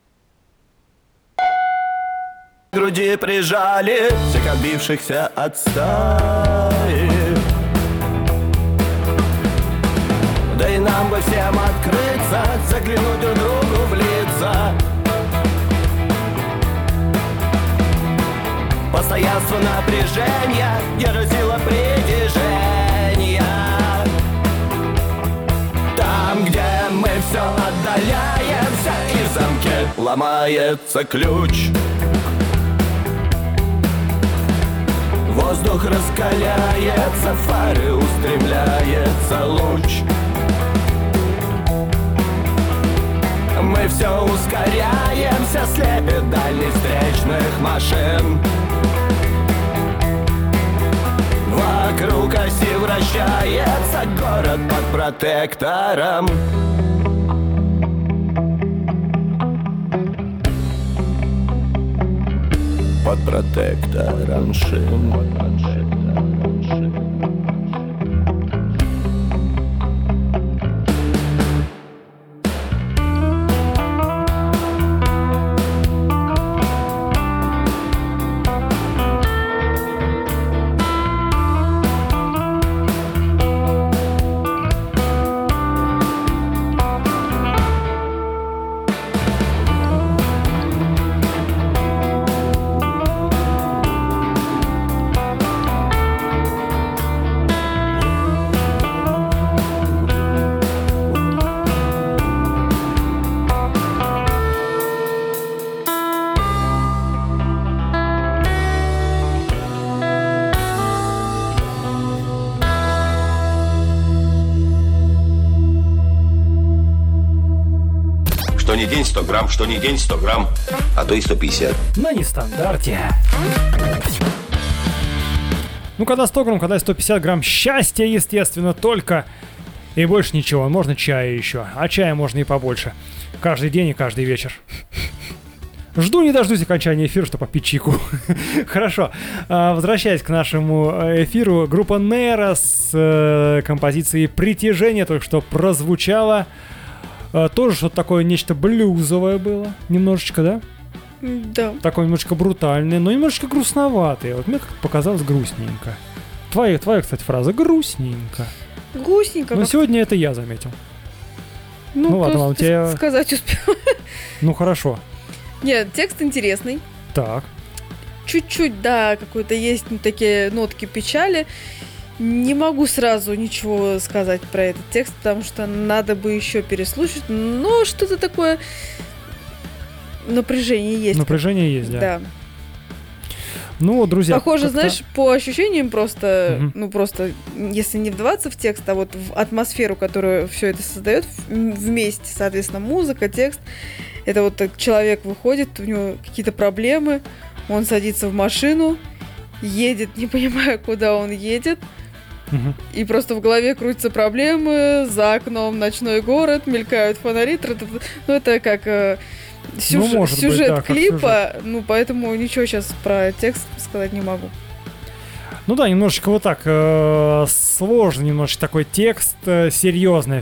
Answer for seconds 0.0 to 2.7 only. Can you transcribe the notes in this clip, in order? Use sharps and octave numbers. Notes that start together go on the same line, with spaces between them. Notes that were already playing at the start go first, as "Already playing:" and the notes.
F#5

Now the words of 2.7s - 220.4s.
груди прижали всех отбившихся от стаи. Да и нам бы всем открыться, заглянуть друг другу в лица. Постоянство напряжения Яросила притяжения Там, где мы все отдаляемся И в замке ломается ключ. Воздух раскаляется, фары устремляется луч. Мы все ускоряемся, слепит дальних встречных машин Вокруг оси вращается город под протектором. Под протектором шин. Что грамм, что не день 100 грамм, а то и 150. На нестандарте. Ну, когда 100 грамм, когда 150 грамм счастья, естественно, только. И больше ничего. Можно чая еще. А чая можно и побольше. Каждый день и каждый вечер. Жду не дождусь окончания эфира, чтобы попить чайку. Хорошо. А, Возвращаясь к нашему э, эфиру, группа Нера с э, композицией «Притяжение» только что прозвучала. А, Тоже что-то такое, нечто блюзовое было. Немножечко, да? Да. Такой немножечко брутальный, но немножечко грустноватый. Вот мне как показалось грустненько. Твоя, твоя, кстати, фраза грустненько. Грустненько. Но сегодня это я заметил. Ну, ну ладно, ладно, тебя- сказать успел. Ну хорошо. Нет, текст интересный. Так. Чуть-чуть, да, какой-то есть такие нотки печали. Не могу сразу ничего сказать про этот текст, потому что надо бы еще переслушать. Но что-то такое напряжение есть. Напряжение есть, да. Да. Ну друзья. Похоже, как-то- знаешь, по ощущениям просто, Мгм. ну просто, если не вдаваться в текст, а вот в атмосферу, которую все это создает вместе, соответственно, музыка, текст, это вот человек выходит, у него какие-то проблемы, он садится в машину, едет, не понимая, куда он едет, И просто в голове крутятся проблемы, за окном ночной город, мелькают фонари, ну это как э, Ну, сюж- может быть, сюжет да, как клипа, ну поэтому ничего сейчас про текст сказать не могу. Ну да, немножечко вот так э, сложно, немножечко такой текст, э, серьезная